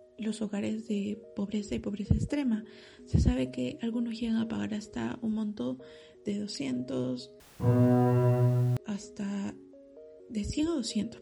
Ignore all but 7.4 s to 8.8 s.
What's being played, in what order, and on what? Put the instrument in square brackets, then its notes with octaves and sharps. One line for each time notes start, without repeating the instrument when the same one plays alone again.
[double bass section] B2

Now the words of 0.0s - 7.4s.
los hogares de pobreza y pobreza extrema. Se sabe que algunos llegan a pagar hasta un monto de 200